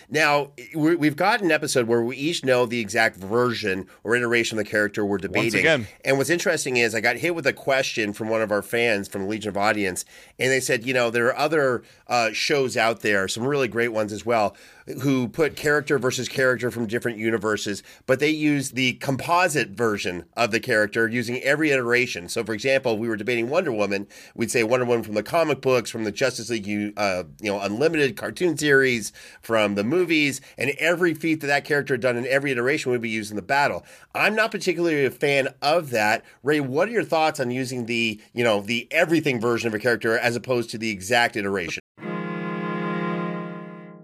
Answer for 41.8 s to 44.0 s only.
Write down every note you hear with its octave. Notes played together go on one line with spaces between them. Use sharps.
D#3 F3 G#3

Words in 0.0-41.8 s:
Now we, we've got an episode where we each know the exact version or iteration of the character we're debating. Once again. And what's interesting is I got hit with a question from one of our fans from the Legion of Audience, and they said, you know, there are other uh, shows out there, some really great ones as well, who put character versus character from different universes, but they use the composite version of the character using every iteration. So, for example, we were debating Wonder Woman, we'd say Wonder Woman from the comic books, from the Justice League, uh, you know, Unlimited cartoon series, from the movies, and every feat that that character had done in every iteration would be used in the battle. I'm not particularly a fan of that. Ray, what are your thoughts on using the, you know, the everything version of a character as opposed to the exact iteration?